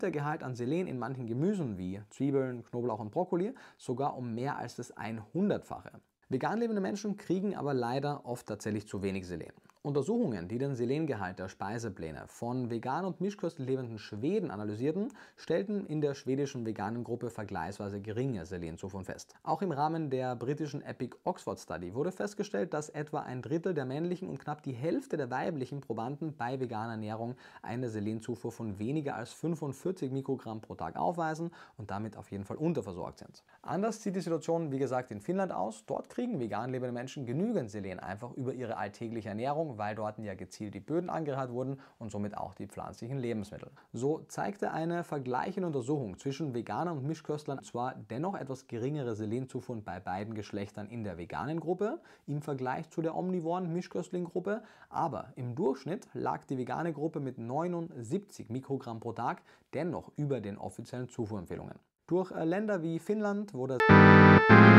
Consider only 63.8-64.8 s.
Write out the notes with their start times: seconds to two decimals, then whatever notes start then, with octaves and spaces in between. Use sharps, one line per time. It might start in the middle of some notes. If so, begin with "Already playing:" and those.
Already playing: A4
63.89 G2 D#3 G3 B3
64.49 A2 F3 G#3 C4 G4
64.63 G4